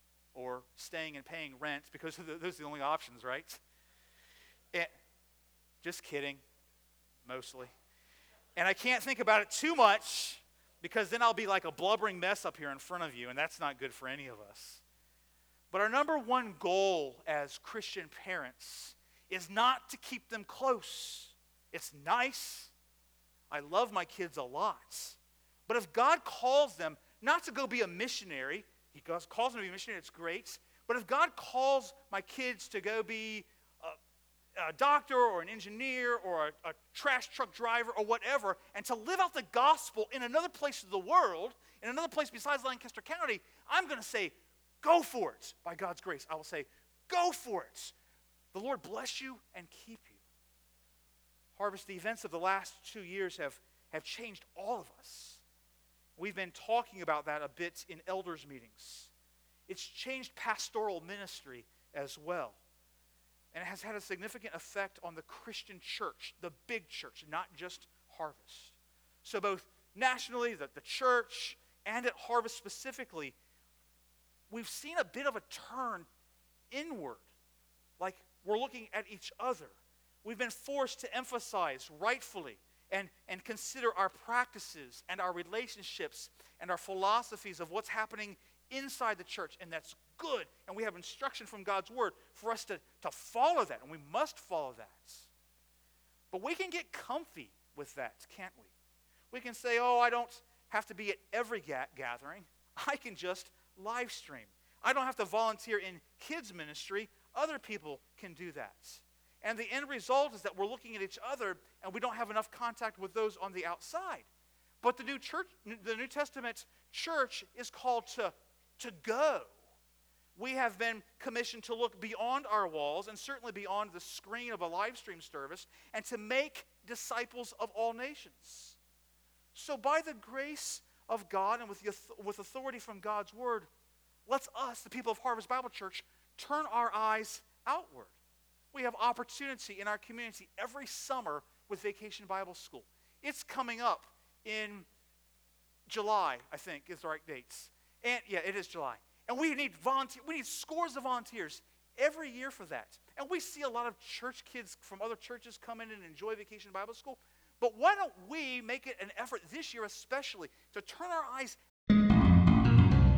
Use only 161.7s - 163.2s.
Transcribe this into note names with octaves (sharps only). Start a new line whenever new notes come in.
G#3
A1
F2
A1
A#2
F#2
C2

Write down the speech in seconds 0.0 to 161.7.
or staying and paying rent because those are the only options, right? And, just kidding, mostly. And I can't think about it too much because then I'll be like a blubbering mess up here in front of you, and that's not good for any of us. But our number one goal as Christian parents is not to keep them close. It's nice. I love my kids a lot. But if God calls them not to go be a missionary, He calls them to be a missionary, it's great. But if God calls my kids to go be a doctor or an engineer or a, a, trash truck driver or whatever, and to live out the gospel in another place of the world, in another place besides Lancaster County, I'm going to say, go for it by God's grace. I will say, go for it. The Lord bless you and keep you. Harvest, the events of the last two years have, have changed all of us. We've been talking about that a bit in elders' meetings. It's changed pastoral ministry as well. And it has had a significant effect on the Christian church, the big church, not just Harvest. So, both nationally, the, the church, and at Harvest specifically, we've seen a bit of a turn inward. Like we're looking at each other. We've been forced to emphasize rightfully and, and consider our practices and our relationships and our philosophies of what's happening inside the church, and that's good. And we have instruction from God's word for us to, to follow that, and we must follow that. But we can get comfy with that, can't we? We can say, oh, I don't have to be at every ga- gathering. I can just live stream. I don't have to volunteer in kids' ministry. Other people can do that. And the end result is that we're looking at each other and we don't have enough contact with those on the outside. But the New, church, the New Testament church is called to, to go we have been commissioned to look beyond our walls and certainly beyond the screen of a live stream service and to make disciples of all nations. So, by the grace of God and with, the, with authority from God's word, let's us, the people of Harvest Bible Church, turn our eyes outward. We have opportunity in our community every summer with Vacation Bible School. It's coming up in July, I think, is the right dates. And yeah, it is July. And we need volunteer, we need scores of volunteers every year for that. And we see a lot of church kids from other churches come in and enjoy Vacation Bible School. But why don't we make it an effort this year, especially, to turn our eyes